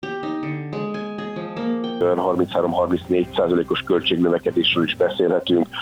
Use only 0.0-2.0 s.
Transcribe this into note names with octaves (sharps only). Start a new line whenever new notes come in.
G4
D#4
D3
G#3
G#5
G#4
F3
A#3
G5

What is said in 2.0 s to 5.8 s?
olyan 33-34 százalékos költségnövekedésről is beszélhetünk,